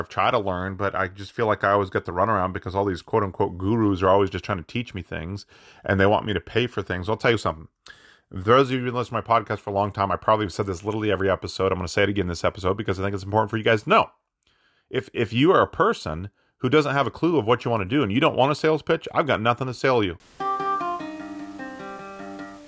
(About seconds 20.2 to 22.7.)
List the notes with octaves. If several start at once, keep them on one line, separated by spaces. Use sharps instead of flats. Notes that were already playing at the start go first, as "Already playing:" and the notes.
C4 G4
G2 G4
G2 F4
G2 D#4
G2
G2
C4
G3
G3
G2
G2